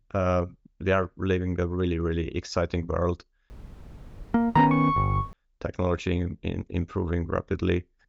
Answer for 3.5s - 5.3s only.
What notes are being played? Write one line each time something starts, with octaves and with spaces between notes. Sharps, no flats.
A#3
D#3 B3 C#4 A#5
C#6
G1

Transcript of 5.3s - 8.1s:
Technology in, in improving rapidly,